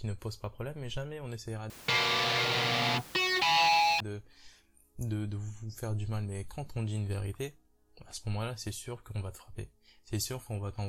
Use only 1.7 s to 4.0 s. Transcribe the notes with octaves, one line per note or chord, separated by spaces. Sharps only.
B2 A#3
F#4
G#5 B5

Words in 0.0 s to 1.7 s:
ne pose pas problème, mais jamais on essaiera